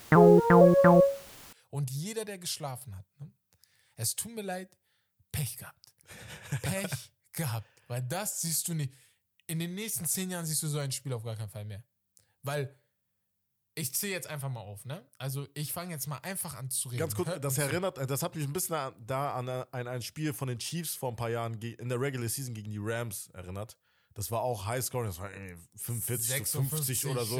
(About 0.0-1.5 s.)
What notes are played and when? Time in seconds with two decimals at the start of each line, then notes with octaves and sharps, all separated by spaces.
0.12 D#3
0.16 F3 G#4
0.38 A#4
0.50 F3
0.61 C#5
0.84 F3 C#5